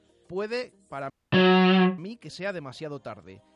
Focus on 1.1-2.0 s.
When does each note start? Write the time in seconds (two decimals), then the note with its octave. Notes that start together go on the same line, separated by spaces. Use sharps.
1.34 F#3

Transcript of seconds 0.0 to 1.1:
puede, para